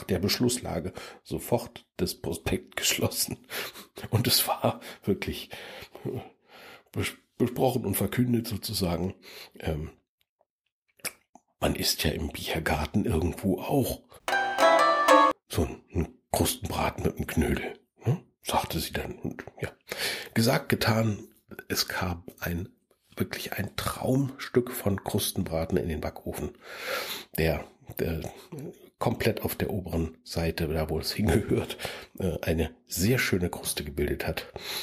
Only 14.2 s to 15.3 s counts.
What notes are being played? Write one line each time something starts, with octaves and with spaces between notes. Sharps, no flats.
B2 G5
C#3 F#3 E4
D5
D4 D#4 C5 C#5